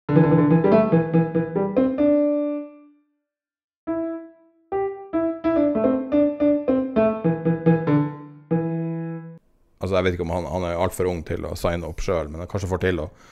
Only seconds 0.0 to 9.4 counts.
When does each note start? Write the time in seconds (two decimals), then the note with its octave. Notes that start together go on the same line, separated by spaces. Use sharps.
0.09 D3
0.16 E3
0.23 D3
0.31 E3
0.38 D3
0.50 E3
0.64 G3
0.72 A3
0.92 E3
1.13 E3
1.35 E3
1.55 G3
1.77 C4
1.98 D4
3.87 E4
4.72 G4
5.13 E4
5.44 E4
5.56 D4
5.75 A3
5.84 C4
6.12 D4
6.40 D4
6.68 C4
6.96 A3
7.24 E3
7.45 E3
7.66 E3
7.87 D3
8.51 E3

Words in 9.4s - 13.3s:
Altså Jeg vet ikke om han, han er altfor ung til å signe opp sjøl, men han kanskje får til å